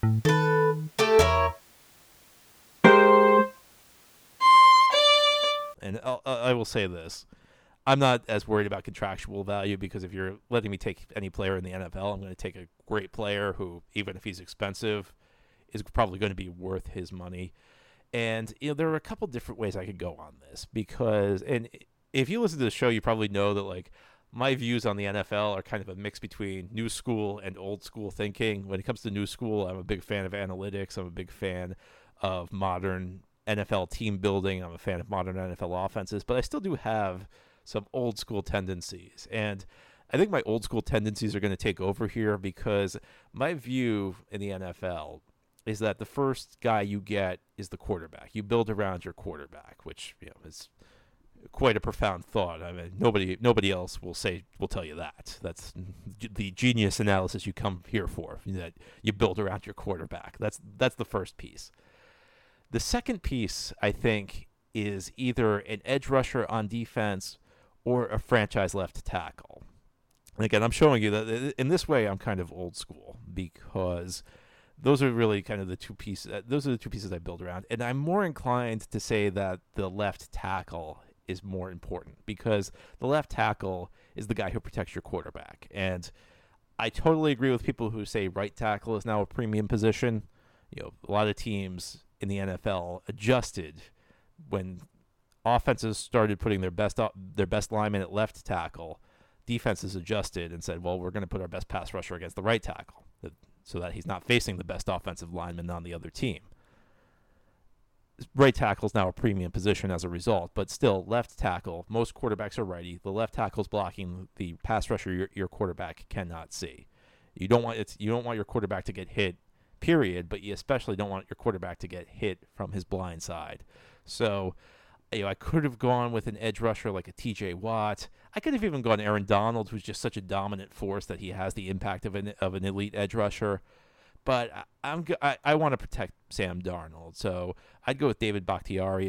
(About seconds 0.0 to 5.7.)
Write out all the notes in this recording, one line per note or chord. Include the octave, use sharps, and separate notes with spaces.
A2
D#3 A4 B4
A3 G4 A4
E2 E4 A#4 C#5
G#3 G4 A#4 C5
C6
D5